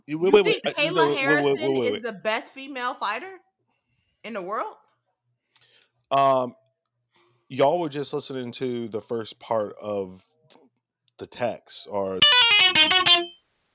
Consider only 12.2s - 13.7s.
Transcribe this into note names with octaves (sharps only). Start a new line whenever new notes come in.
D5
B4
A#4
G#4
F#4
D#4
F#4
F4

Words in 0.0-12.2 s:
You wait, wait. think uh, Kayla no, Harrison wait, wait, wait, is the best female fighter in the world? Um, y'all were just listening to the first part of the text or